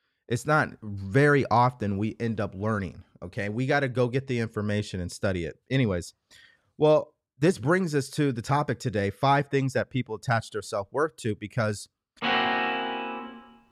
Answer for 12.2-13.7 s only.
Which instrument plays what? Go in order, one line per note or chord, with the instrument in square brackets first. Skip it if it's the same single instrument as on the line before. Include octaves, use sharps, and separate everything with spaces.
[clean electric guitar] A#3 C4 C#4 E4 F#4 G4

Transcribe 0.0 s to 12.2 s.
it's not very often we end up learning. Okay. We got to go get the information and study it. Anyways, well, this brings us to the topic today five things that people attach their self worth to, because